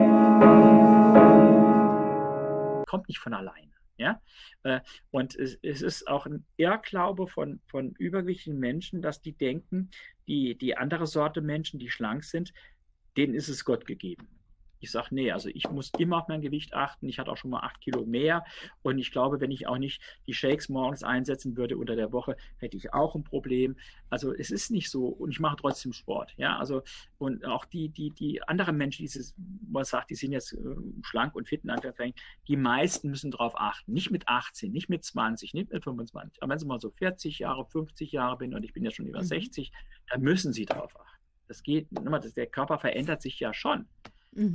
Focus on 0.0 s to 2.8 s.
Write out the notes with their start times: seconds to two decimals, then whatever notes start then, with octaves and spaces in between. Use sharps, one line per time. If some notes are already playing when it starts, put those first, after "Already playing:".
Already playing: G#3 A3 C#4 E4
0.41 G#3 C#4 E4
1.14 G#3 C#4 E4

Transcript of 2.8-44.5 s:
kommt nicht von alleine. Ja, äh, und es, es ist auch ein Irrglaube von, von übergewichtigen Menschen, dass die denken, die, die andere Sorte Menschen, die schlank sind, denen ist es Gott gegeben. Ich sage, nee, also ich muss immer auf mein Gewicht achten. Ich hatte auch schon mal acht Kilo mehr. Und ich glaube, wenn ich auch nicht die Shakes morgens einsetzen würde unter der Woche, hätte ich auch ein Problem. Also es ist nicht so. Und ich mache trotzdem Sport. Ja, also und auch die, die, die anderen Menschen, die man sagt, die sind jetzt äh, schlank und fit in Anführungszeichen, die meisten müssen darauf achten. Nicht mit 18, nicht mit 20, nicht mit 25. Aber wenn sie mal so 40 Jahre, 50 Jahre bin und ich bin ja schon über mhm. 60, dann müssen sie darauf achten. Das geht, der Körper verändert sich ja schon. Mhm.